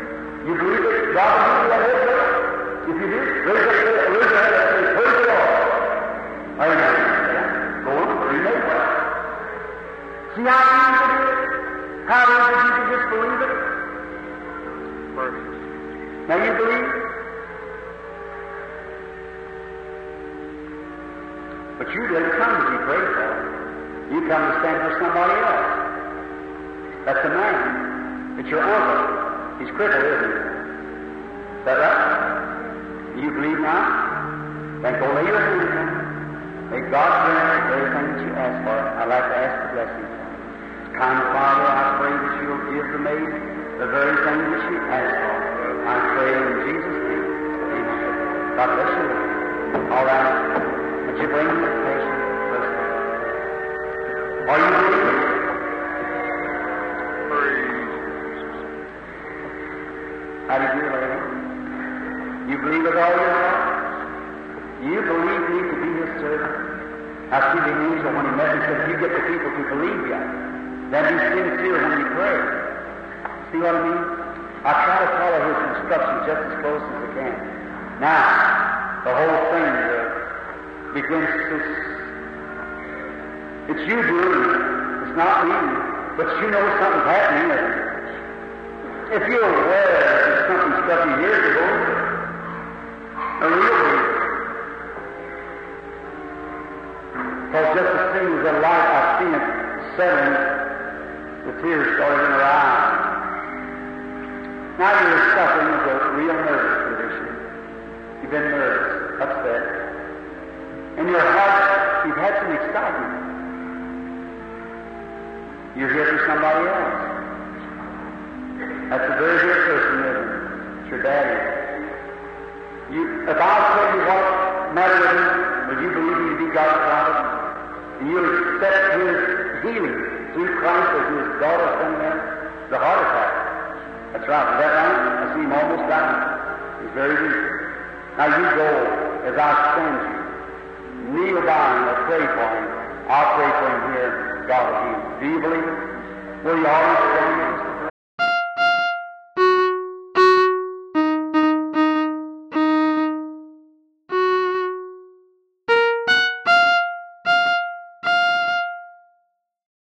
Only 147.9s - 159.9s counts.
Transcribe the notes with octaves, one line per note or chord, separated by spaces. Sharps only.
F5
F5
F#4
F#4
D#4
D#4
D#4
D#4
F#4
A#4
F#5
F5
F5
F5